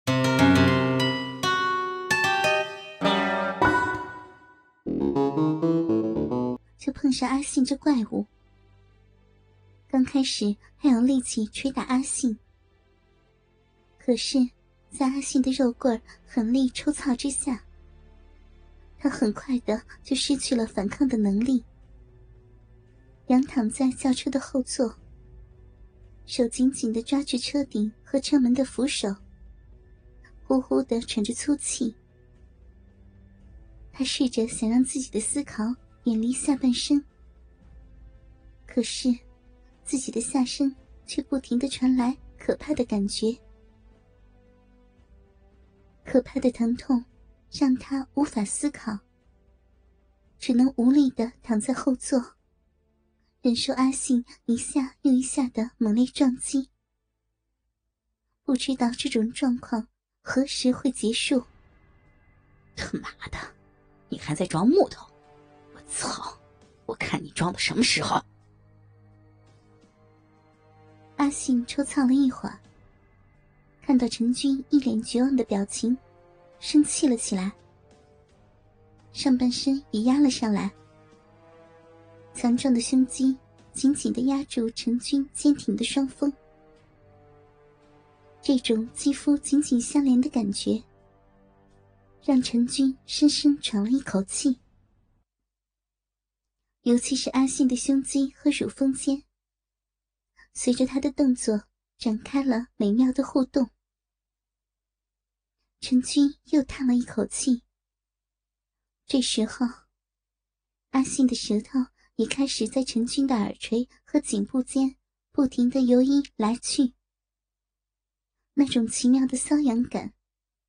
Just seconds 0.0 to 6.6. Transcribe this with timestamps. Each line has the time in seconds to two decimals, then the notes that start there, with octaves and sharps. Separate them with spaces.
0.07 C3
0.24 A#4
0.39 F#2
0.55 C3
0.68 C6
1.00 B5
1.43 F#4
2.11 A5
2.24 G4
2.44 D#5
3.01 F#2 G3
3.62 F#4 B5 F#6
4.86 E1
5.00 C#2
5.15 C#3
5.36 D#3
5.62 E3
5.89 A2
6.03 A2
6.15 D2
6.31 B2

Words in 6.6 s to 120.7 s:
就碰上阿信这怪物，刚开始还有力气捶打阿信，可是，在阿信的肉棍狠力抽操之下，他很快的就失去了反抗的能力，仰躺在轿车的后座。手紧紧的抓住车顶和车门的扶手，呼呼的喘着粗气。他试着想让自己的思考远离下半身，可是自己的下身却不停的传来可怕的感觉，可怕的疼痛让他无法思考，只能无力的躺在后座。忍受阿信一下又一下的猛烈撞击，不知道这种状况何时会结束。他妈的，你还在装木头！我操！我看你装到什么时候！阿信抽操了一会儿，看到陈军一脸绝望的表情，生气了起来，上半身也压了上来。强壮的胸肌紧紧的压住陈军坚挺的双峰，这种肌肤紧紧相连的感觉，让陈军深深喘了一口气。尤其是阿信的胸肌和乳峰间，随着他的动作展开了美妙的互动。陈军又叹了一口气。这时候，阿信的舌头。也开始在陈军的耳垂和颈部间不停的游移来去，那种奇妙的瘙痒感，